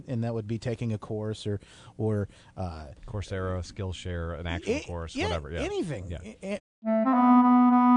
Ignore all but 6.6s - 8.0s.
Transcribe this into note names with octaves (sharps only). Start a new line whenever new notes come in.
A3
C4
B3
B3
B3